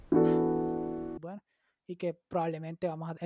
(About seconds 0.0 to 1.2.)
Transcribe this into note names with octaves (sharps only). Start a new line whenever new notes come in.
E3 B3 D4 F#4 A4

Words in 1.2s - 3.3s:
bueno. y que probablemente vamos a